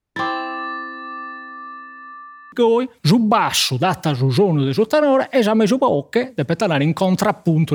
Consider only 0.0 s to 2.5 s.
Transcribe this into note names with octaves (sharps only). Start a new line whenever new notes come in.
C4 E4 D6 A6